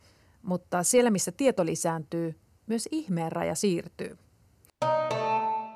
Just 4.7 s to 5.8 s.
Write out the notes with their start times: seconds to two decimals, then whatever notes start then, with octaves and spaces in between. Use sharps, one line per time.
4.82 D#4
5.11 A3